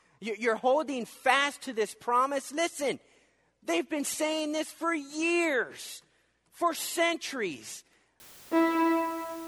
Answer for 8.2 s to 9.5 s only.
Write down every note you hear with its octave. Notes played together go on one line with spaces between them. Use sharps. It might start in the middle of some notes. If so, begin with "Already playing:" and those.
E4